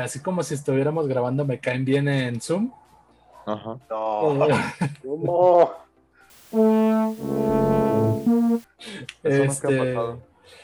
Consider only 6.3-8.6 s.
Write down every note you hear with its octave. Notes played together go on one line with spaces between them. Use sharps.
A3
C#2 A3
F#1
A2
A#3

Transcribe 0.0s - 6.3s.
Así como si estuviéramos grabando Me Caen Bien en Zoom. Ajá. No, Eh, no,